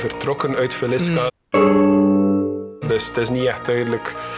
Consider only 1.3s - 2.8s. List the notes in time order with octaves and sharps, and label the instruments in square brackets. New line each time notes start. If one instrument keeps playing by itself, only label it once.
[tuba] G2 [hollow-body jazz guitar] G#4 A4 C#5